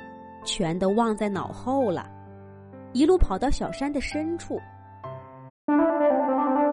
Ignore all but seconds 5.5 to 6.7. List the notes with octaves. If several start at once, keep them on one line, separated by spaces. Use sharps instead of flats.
D4
E4
D4
D4
C4
D4
C4
D4
C4
D4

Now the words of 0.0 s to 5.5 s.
全都忘在脑后了，一路跑到小山的深处。